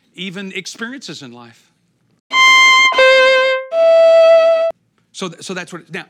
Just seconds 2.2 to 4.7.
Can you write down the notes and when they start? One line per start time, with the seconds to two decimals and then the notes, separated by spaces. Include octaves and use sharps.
2.33 C6
2.95 C5
3.75 E5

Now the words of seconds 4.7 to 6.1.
So, so that's what now.